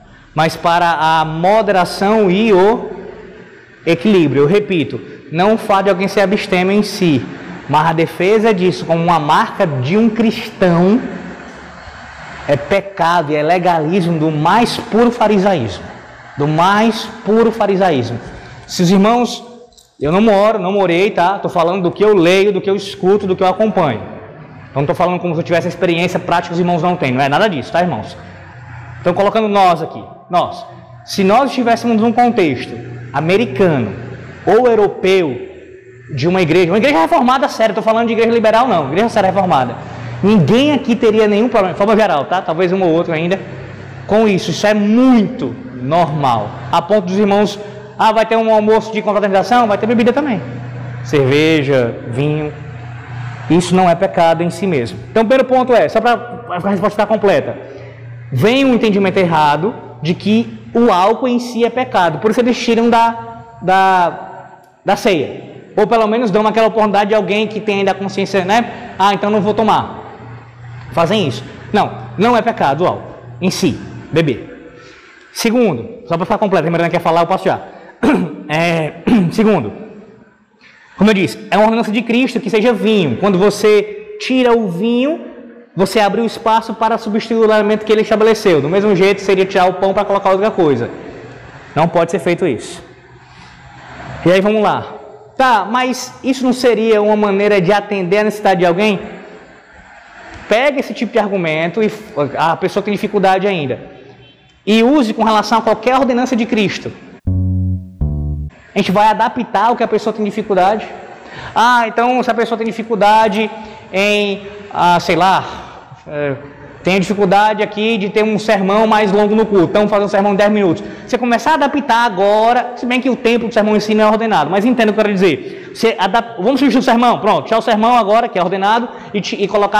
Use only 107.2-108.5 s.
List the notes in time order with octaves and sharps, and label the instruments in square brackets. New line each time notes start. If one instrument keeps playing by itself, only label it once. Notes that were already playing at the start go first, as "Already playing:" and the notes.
[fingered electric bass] F#2
D2